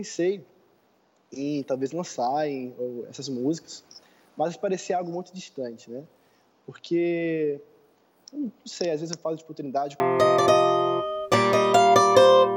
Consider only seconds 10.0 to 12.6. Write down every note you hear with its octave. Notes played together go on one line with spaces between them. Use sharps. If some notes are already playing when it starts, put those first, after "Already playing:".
Already playing: C3 F3
D#5
D5
D#5
A#2 G3 D5
D#5
F5
D5
C5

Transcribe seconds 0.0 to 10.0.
pensei em talvez lançar em, ou essas músicas, mas parecia algo muito distante, né? Porque, não sei, às vezes eu falo de oportunidade, de